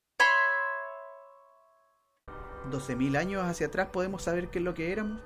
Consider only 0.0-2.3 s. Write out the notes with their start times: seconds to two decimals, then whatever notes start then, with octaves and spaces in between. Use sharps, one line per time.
0.20 C#5 E5 B5 C6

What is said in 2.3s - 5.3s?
12.000 años hacia atrás podemos saber qué es lo que éramos.